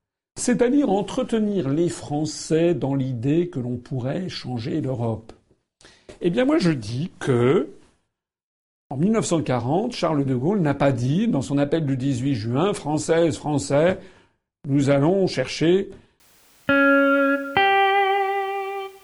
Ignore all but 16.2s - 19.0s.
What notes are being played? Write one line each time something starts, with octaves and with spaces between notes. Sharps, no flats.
C#4
G4